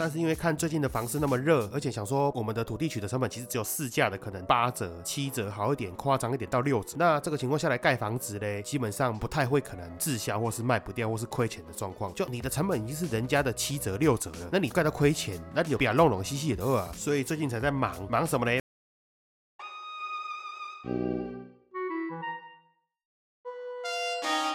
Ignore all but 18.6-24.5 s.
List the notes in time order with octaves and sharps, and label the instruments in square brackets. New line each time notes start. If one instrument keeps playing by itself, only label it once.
[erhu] D#6
[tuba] B1 [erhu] G4
[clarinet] F#4
E4
E3
A#5
[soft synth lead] B4
[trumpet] F5
[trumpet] C#4 [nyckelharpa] D#4 G5